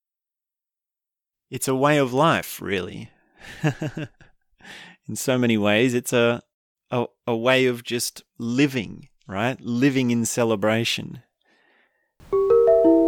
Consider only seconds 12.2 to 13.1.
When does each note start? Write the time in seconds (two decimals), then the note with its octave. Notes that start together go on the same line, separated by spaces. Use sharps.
12.33 G4
12.50 A#4
12.67 E5
12.85 E4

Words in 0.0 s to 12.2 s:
it's a way of life, really. In so many ways, it's a, a, a way of just living, right? Living in celebration.